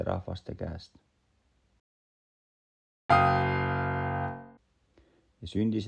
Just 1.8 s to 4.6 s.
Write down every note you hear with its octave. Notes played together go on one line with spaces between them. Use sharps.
F#1 F5 G5 D#6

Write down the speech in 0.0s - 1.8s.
rahvaste käest.